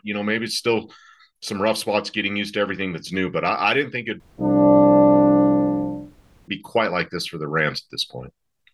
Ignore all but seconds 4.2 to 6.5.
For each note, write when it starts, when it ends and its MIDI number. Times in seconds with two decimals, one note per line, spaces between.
4.40 6.06 36
4.40 6.06 53
4.40 6.06 62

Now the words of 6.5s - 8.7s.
be quite like this for the Rams at this point.